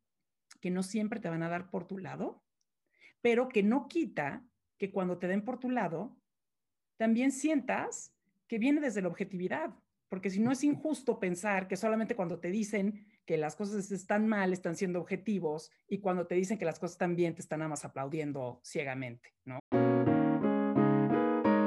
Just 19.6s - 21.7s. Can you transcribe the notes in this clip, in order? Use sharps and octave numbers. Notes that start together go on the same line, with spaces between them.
B2 A#3 C#4
D#3 A#3 C#4
G#3 C#4 G#4
C#3 G#3 D#4 G#4
A#3 D#4 G#4 B4
G#3 D#4 A#4 C#5